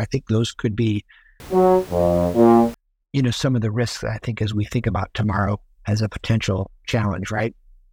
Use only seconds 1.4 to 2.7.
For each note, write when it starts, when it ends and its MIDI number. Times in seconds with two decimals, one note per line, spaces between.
1.52 1.76 54
1.90 2.26 41
2.35 2.63 46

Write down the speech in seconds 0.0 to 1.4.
I think those could be,